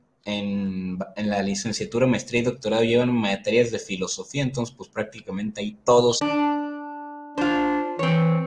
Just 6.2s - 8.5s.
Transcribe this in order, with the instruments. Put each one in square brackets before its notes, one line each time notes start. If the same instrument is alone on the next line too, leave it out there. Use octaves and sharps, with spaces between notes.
[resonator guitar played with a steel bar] D4
[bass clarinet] D4 [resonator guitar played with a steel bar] F4 C5
[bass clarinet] E3 [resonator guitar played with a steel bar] C4 C#5